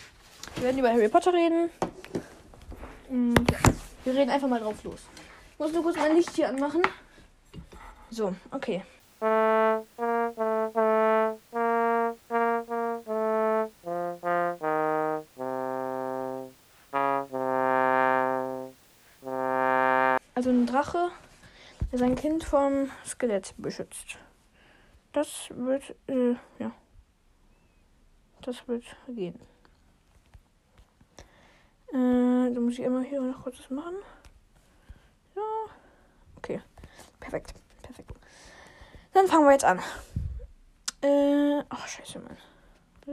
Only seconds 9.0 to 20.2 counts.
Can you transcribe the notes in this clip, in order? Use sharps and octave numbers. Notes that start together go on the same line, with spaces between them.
A3
A#3
A3
A3
A#3
A#3
A#3
A3
F3
F3
D#3
C3
C#3
C3
C3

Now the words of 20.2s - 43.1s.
Also ein Drache, der sein Kind vom Skelett beschützt. Das wird, äh, ja. Das wird gehen. Äh, da muss ich immer hier noch kurz was machen. Ja. Okay. Perfekt. Perfekt. Dann fangen wir jetzt an. Äh, ach, scheiße, Mann.